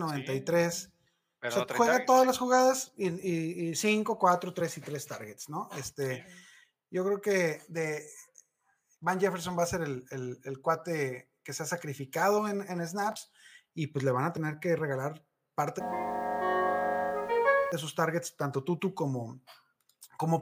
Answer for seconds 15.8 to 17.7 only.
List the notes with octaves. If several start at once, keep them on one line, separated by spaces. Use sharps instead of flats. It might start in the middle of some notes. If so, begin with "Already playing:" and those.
Already playing: G#2 F#3 A#3
F4
F#4
G#4
A#4
C#5